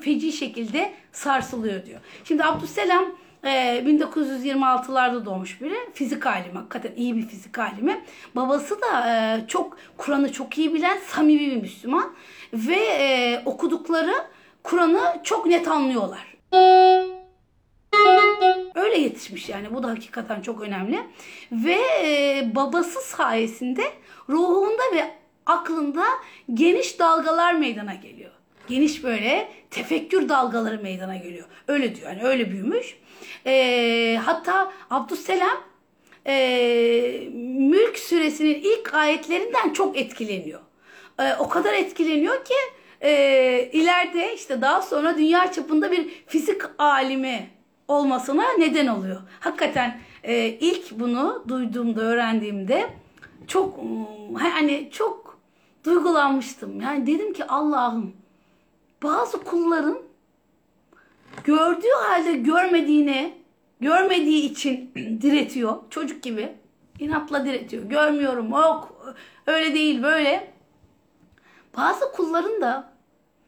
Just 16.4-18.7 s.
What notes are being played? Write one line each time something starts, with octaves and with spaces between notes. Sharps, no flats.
F#4
G#4
F#4
G#4
F#4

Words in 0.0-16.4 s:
feci şekilde sarsılıyor diyor. Şimdi Abdüsselam 1926'larda doğmuş biri. Fizik alimi. Hakikaten iyi bir fizik alimi. Babası da çok Kur'an'ı çok iyi bilen samimi bir Müslüman. Ve okudukları Kur'an'ı çok net anlıyorlar.